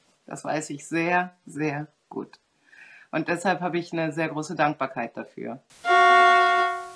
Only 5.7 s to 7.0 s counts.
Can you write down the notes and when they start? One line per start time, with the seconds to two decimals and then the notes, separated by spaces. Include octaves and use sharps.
5.85 F#4 F5